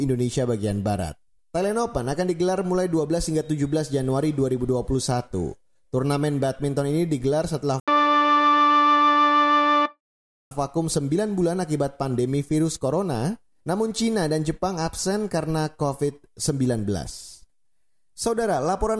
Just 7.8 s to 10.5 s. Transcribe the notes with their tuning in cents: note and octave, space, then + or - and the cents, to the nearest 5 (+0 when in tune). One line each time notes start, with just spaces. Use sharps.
D4 +0 D5 +0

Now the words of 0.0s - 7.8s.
Indonesia bagian Barat. Thailand Open akan digelar mulai 12 hingga 17 Januari 2021. Turnamen badminton ini digelar setelah